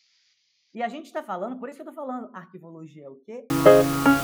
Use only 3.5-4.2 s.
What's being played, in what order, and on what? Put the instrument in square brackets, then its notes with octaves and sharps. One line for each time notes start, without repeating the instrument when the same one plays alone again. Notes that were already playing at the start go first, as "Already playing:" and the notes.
Already playing: [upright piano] C#3 E3
[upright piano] C#3 [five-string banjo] G#4 C5 D#5
[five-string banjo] C#4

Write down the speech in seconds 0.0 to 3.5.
E a gente está falando, por isso que eu estou falando, arquivologia é o quê?